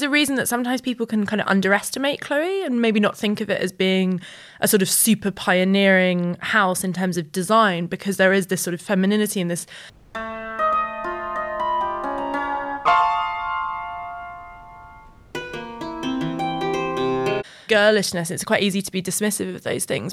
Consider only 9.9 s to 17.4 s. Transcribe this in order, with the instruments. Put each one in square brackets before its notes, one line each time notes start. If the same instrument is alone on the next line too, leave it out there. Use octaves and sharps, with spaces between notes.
[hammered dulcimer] A3
D#5
D#5
F4
D#5
B5
G4
C#4
A#5
C#4
[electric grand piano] F5 A5 C6 C#6 D#6
[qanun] B4
A#3
E4
C4
E3
G5
G4
C5
C3
G#3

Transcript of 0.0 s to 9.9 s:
a reason that sometimes people can kind of underestimate Chloe and maybe not think of it as being a sort of super pioneering house in terms of design because there is this sort of femininity and this